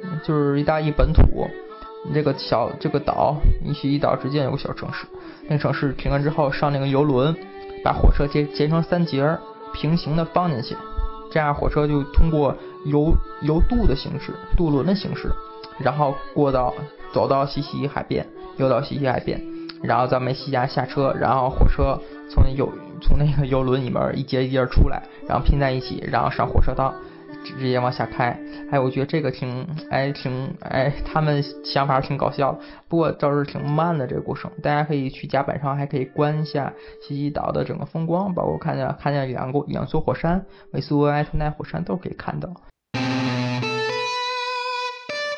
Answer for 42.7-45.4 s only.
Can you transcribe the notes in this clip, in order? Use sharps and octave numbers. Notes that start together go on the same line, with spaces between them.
B2 C4
B2
A4
B4
D5